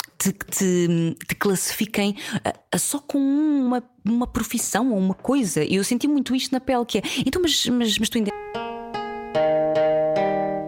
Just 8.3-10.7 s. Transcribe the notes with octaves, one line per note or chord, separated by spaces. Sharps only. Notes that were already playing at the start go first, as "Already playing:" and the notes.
Already playing: G#4
A#3
G#4
D#3
D#3
G3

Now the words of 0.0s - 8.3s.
te, te, te classifiquem a- a só com uma, uma profissão ou uma coisa. E eu senti muito isto na pele: que é, então, mas, mas, mas tu ainda